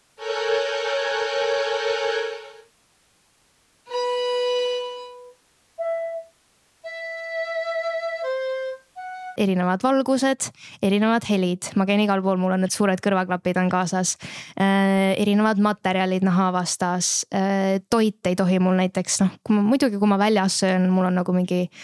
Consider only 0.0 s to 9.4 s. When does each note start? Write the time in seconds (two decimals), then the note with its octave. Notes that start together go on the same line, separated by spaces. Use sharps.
0.16 A4 A#4 C#5 G#5 F#6 G6
3.88 B4 B5
5.79 E5
6.84 E5
8.23 C5
8.96 F#5